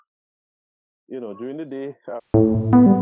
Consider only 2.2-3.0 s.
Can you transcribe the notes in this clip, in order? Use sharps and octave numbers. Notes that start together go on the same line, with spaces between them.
A2
B3
G3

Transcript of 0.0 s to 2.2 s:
you know, during the day, I